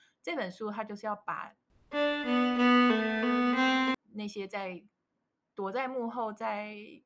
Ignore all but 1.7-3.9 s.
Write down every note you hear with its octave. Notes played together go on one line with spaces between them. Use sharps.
D4
B3
B3
A3
B3
C4